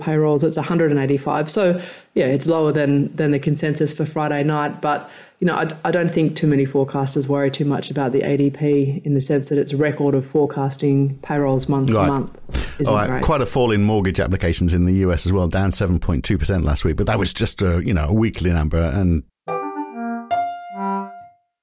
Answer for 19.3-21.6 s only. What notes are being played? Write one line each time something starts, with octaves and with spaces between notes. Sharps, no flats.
E3 G4
D4
D4
A#3
F5
G3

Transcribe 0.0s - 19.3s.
payrolls, it's 185. So, yeah, it's lower than than the consensus for Friday night. But you know, I, I don't think too many forecasters worry too much about the ADP in the sense that it's a record of forecasting payrolls month right. to month. isn't right. Quite a fall in mortgage applications in the US as well, down 7.2% last week. But that was just a, you know, a weekly number. And,